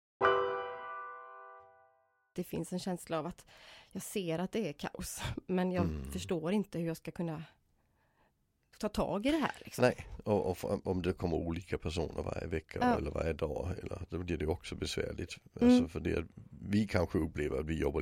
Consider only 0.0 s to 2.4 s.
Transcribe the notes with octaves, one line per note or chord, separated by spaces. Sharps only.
G4 B4 E5 C6 D6 F#6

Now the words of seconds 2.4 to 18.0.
det finns en känsla av att jag ser att det är kaos, men jag Mm. förstår inte hur jag ska kunna ta tag i det här. Liksom. Nej, och, och om det kommer olika personer varje vecka Ja. eller varje dag eller, då blir det också besvärligt. Mm. Alltså för det, vi kanske upplever att vi jobbar